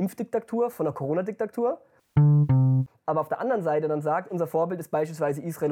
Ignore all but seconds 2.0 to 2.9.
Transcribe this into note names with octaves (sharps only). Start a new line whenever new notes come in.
D3
C3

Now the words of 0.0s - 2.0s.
Impfdiktatur, vor einer Corona-Diktatur,